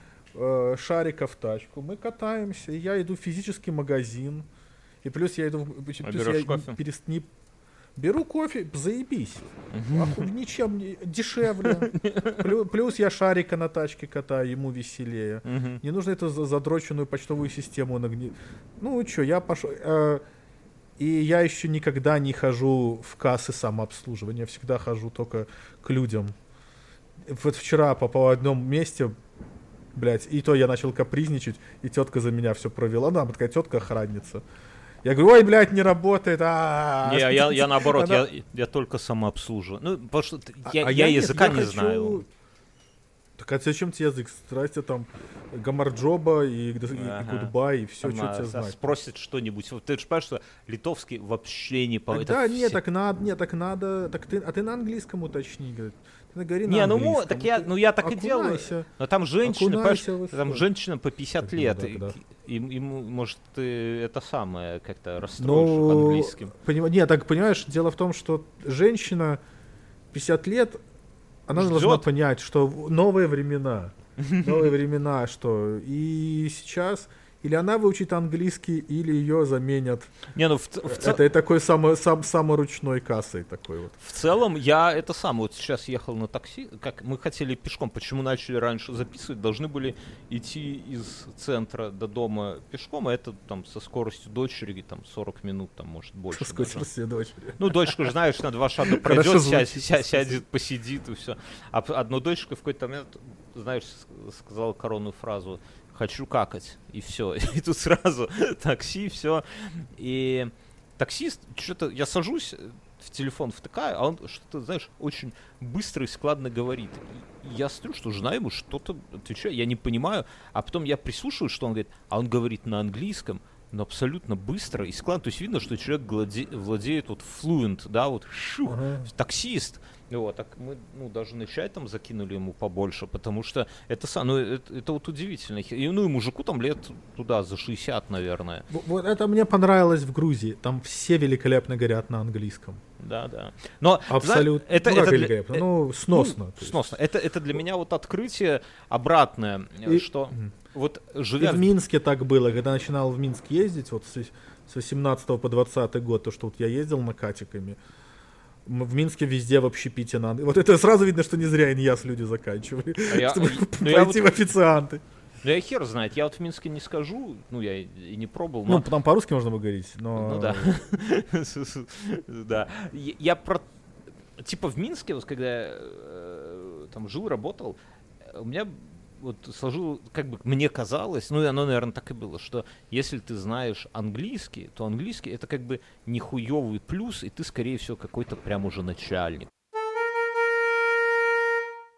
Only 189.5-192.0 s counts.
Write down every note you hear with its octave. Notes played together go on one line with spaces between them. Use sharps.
A4
A#4
A#4
A#4